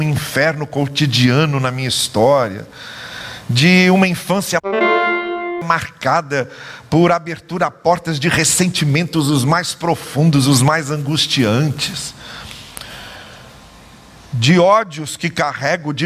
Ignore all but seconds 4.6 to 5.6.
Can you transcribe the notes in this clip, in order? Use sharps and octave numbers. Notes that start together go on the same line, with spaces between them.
G3
A3
F4